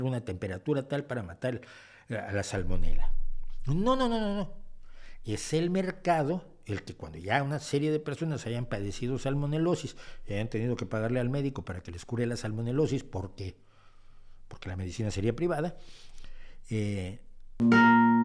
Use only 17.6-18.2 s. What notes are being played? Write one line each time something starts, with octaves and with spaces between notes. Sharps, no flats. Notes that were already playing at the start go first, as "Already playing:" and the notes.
Already playing: A#2
A#4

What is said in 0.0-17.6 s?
una temperatura tal para matar a la salmonela. No, no, no, no, no. Es el mercado el que cuando ya una serie de personas hayan padecido salmonelosis hayan tenido que pagarle al médico para que les cure la salmonelosis, porque porque la medicina sería privada, eh,